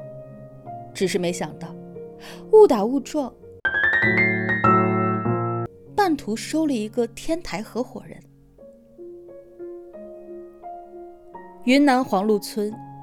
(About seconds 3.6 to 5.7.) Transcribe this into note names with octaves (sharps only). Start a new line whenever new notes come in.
G6
G#6
A6
A#6
A2 F#3 B6
C7
A#6
A2 F#3 E6
A#2 F3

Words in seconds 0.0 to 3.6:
只是没想到，误打误撞，